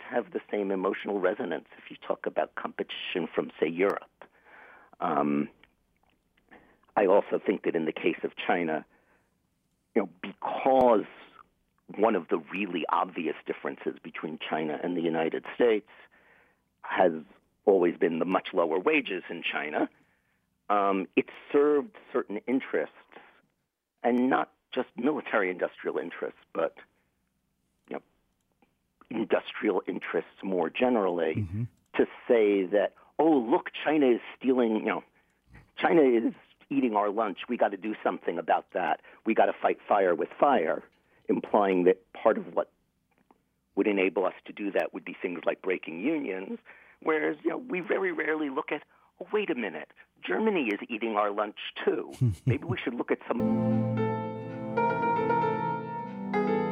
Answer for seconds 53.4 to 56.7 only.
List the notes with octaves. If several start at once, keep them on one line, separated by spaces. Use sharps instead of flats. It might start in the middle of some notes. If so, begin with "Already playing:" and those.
Already playing: A#2 F3 A3 C4 A4
A4
C3 E3 A3 C4
A#4
A#4
A#4
A4
A#4
A4
E3 G3 B3
G#4
A4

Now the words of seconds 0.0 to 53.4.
have the same emotional resonance if you talk about competition from, say, Europe. Um, I also think that in the case of China, you know, because one of the really obvious differences between China and the United States has always been the much lower wages in China. Um, it served certain interests, and not just military industrial interests, but you know, industrial interests more generally, mm-hmm. to say that, oh, look, China is stealing, you know, China is eating our lunch. We got to do something about that. We got to fight fire with fire, implying that part of what would enable us to do that would be things like breaking unions. Whereas, you know, we very rarely look at, oh, wait a minute, Germany is eating our lunch too. Maybe we should look at some